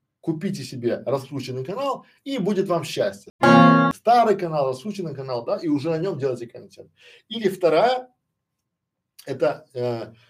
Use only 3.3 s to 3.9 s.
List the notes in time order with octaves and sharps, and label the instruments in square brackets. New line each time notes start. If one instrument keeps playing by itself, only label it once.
[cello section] C3 E3 A#3 F4 C5 [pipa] C#4